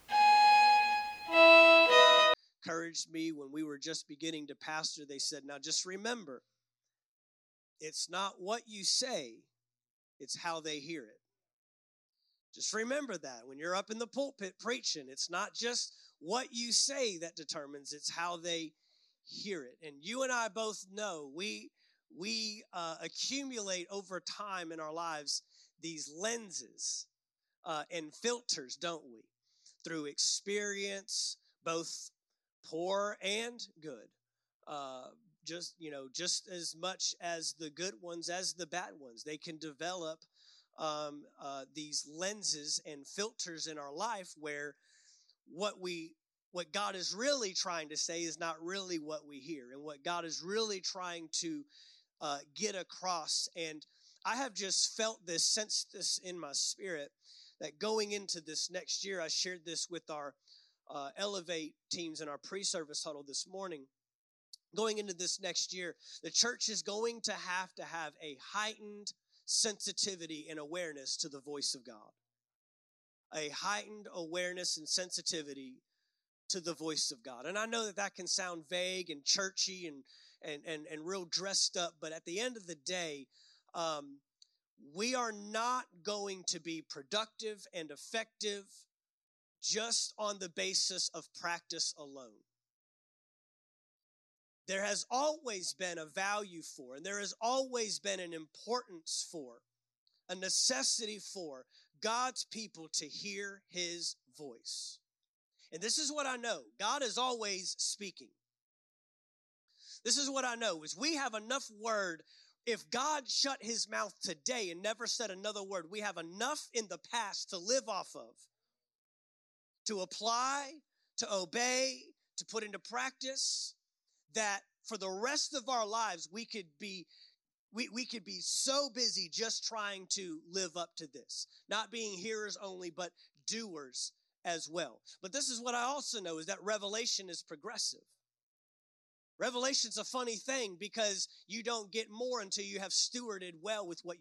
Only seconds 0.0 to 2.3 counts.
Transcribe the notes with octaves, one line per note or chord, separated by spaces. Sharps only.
G#5
E4 E5
B4 D#5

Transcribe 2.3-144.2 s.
encouraged me when we were just beginning to pastor. They said, Now just remember, it's not what you say, it's how they hear it. Just remember that when you're up in the pulpit preaching, it's not just what you say that determines, it's how they hear it. And you and I both know we we uh, accumulate over time in our lives these lenses uh, and filters, don't we? Through experience, both poor and good. Uh, just you know just as much as the good ones as the bad ones. They can develop um, uh, these lenses and filters in our life where what we what god is really trying to say is not really what we hear. And what god is really trying to uh, get across. And i have just felt this sense this in my spirit that going into this next year i shared this with our uh, elevate teams in our pre-service huddle this morning going into this next year, the church is going to have to have a heightened sensitivity and awareness to the voice of God. A heightened awareness and sensitivity to the voice of God. And I know that that can sound vague and churchy and and and, and real dressed up, but at the end of the day, um, we are not going to be productive and effective just on the basis of practice alone there has always been a value for, and there has always been an importance for, a necessity for God's people to hear his voice. And this is what I know God is always speaking. This is what I know is we have enough word. If God shut his mouth today and never said another word, we have enough in the past to live off of, to apply, to obey, to put into practice that for the rest of our lives we could be we, we could be so busy just trying to live up to this not being hearers only but doers as well. But this is what i also know is that revelation is progressive. Revelation's a funny thing because you don't get more until you have stewarded well with what